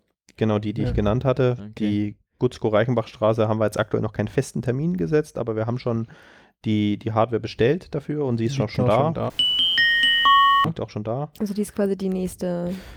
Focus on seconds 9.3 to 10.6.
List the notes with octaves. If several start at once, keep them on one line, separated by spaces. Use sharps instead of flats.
F#7
G7
A#6
F#7
C#6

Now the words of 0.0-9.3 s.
genau die, die Ja. ich genannt hatte. Okay. Die Gutzko-Reichenbach-Straße haben wir jetzt aktuell noch keinen festen Termin gesetzt, aber wir haben schon die, die Hardware bestellt dafür und sie ist Liegt schon, schon, auch da, schon da.